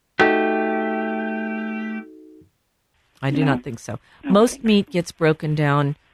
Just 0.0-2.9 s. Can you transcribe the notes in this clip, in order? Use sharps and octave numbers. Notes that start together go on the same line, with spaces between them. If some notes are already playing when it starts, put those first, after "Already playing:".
A3 D#4 F#4 G4 A4